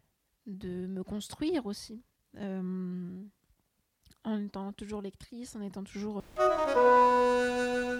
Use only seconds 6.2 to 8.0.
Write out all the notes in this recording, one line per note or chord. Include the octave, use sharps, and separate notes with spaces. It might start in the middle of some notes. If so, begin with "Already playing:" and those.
F#4 D#5
E4
D#4
C#4
B3 B4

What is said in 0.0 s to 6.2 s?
de me construire aussi. Euh, en étant toujours lectrice, en étant toujours.